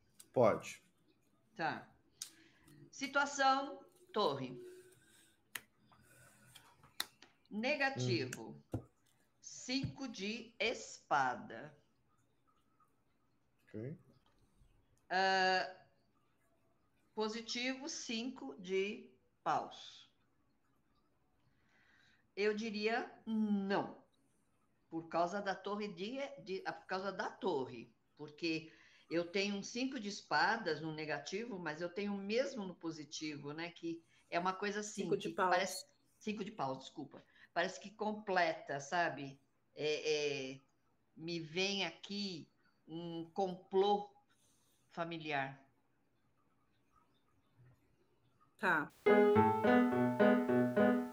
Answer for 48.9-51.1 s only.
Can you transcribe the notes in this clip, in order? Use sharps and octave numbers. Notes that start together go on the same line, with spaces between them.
G#3 B3 G#4
A2 A4
G#3 B3
B2
G#3 B3
B2
G#3 B3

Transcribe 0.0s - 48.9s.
Pode. Tá. Situação, torre. Negativo. Hum. Cinco de espada. Ok. Uh, positivo, cinco de paus. Eu diria não. Por causa da torre de, de por causa da torre, porque eu tenho um cinco de espadas no negativo, mas eu tenho o mesmo no positivo, né? Que é uma coisa assim. Cinco de paus. Parece, cinco de paus, desculpa. Parece que completa, sabe? É, é, me vem aqui um complô familiar. Tá.